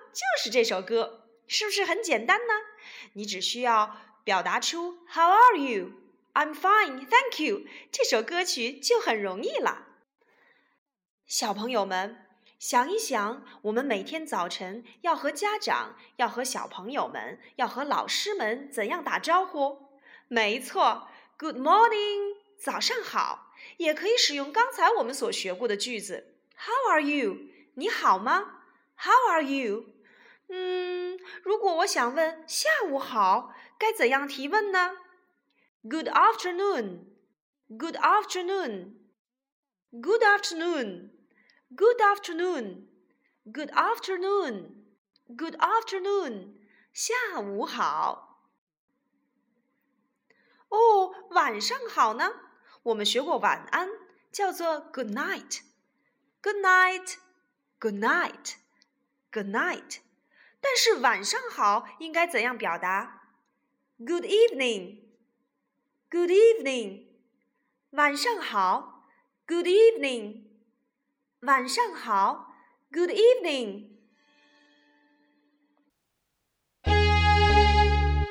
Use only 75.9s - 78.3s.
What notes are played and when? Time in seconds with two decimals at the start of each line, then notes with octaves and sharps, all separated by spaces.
76.87 E2 G#4
77.50 D2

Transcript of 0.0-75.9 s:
就是这首歌，是不是很简单呢？你只需要。表达出 How are you? I'm fine, thank you。这首歌曲就很容易了。小朋友们，想一想，我们每天早晨要和家长、要和小朋友们、要和老师们怎样打招呼？没错，Good morning，早上好。也可以使用刚才我们所学过的句子：How are you？你好吗？How are you？如果我想问下午好，该怎样提问呢？Good afternoon. Good afternoon. Good afternoon. Good afternoon. Good afternoon. Good afternoon. 下午好。哦，晚上好呢？我们学过晚安，叫做 Good night. Good night. Good night. Good night. 但是晚上好应该怎样表达？Good evening, Good evening，晚上好。Good evening，晚上好。Good evening，